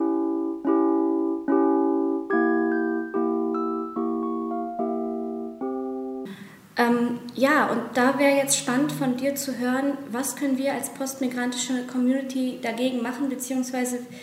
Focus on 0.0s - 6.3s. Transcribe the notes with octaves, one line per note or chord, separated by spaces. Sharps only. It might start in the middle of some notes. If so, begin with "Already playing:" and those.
Already playing: C#4 E4 G4
C#4 E4 G4
C#4 E4 G4
A#3 E4 G4 G#6
G6
A#3 E4 G4
E6
A#3 E4 G4 C#6
C#6
F5
A#3 E4 G4 E5
C4 G4